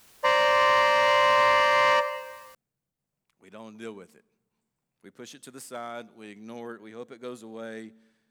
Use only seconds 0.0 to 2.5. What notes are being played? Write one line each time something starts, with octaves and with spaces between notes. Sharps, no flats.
C5 D5 A#5 C6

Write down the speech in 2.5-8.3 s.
We don't deal with it. We push it to the side, we ignore it, we hope it goes away,